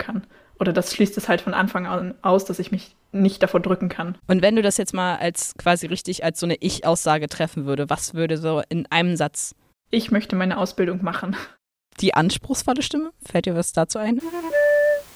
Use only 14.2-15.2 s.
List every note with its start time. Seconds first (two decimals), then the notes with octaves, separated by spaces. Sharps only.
14.22 E4
14.32 F4
14.41 E4
14.51 D5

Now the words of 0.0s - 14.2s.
kann. Oder das schließt es halt von Anfang an aus, dass ich mich nicht davor drücken kann. Und wenn du das jetzt mal als quasi richtig als so eine Ich-Aussage treffen würde, was würde so in einem Satz? Ich möchte meine Ausbildung machen die anspruchsvolle Stimme? Fällt dir was dazu ein?